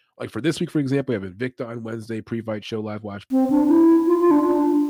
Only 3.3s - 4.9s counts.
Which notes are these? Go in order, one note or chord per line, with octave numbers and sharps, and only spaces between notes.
C4
D4
E4
F4
F4
D4
D4